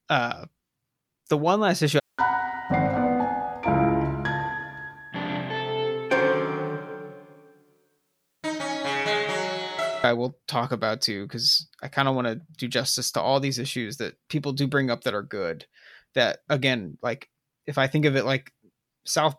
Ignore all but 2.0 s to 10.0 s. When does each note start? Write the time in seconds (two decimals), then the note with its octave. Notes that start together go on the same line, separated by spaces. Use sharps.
2.19 F#5 A#5 B5 F#6
2.70 G#1 C4 D5 F#5 C7
2.93 B3 D5 F#5
3.20 G#5
3.63 C#2 E4 F4 A#5 D7
4.25 A5 G#6
5.14 F2 C3 D4
5.50 A4
6.11 D3 D#3 F#3 C#4 C5 G5
8.44 D#4
8.60 C#4
8.84 C#3
9.06 G#3
9.29 F#3
9.78 E5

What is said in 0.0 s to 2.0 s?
Uh, the one last issue